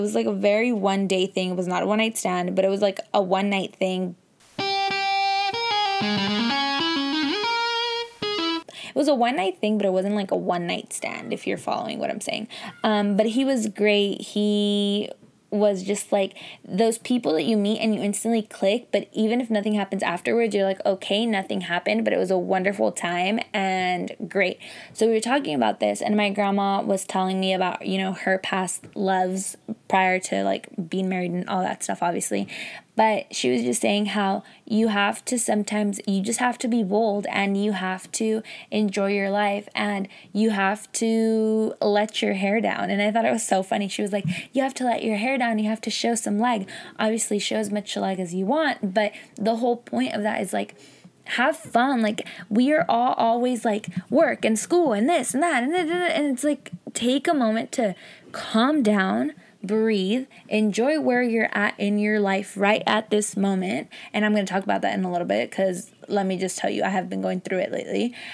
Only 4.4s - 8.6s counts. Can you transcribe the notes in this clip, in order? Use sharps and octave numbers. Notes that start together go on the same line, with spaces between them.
G4
G4
A#4
G#4
G4
G#3
G3
G#3
A#3
C#4
E4
C#4
D#4
C#4
G#4
A#4
G#4
E4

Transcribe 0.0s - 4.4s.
It was like a very one day thing. It was not a one night stand, but it was like a one night thing